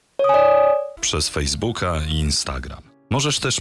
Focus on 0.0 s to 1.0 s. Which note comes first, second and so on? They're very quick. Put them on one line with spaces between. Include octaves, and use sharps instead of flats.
C#5 D#6 G#5 D5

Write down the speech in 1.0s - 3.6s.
przez Facebooka i Instagram. Możesz też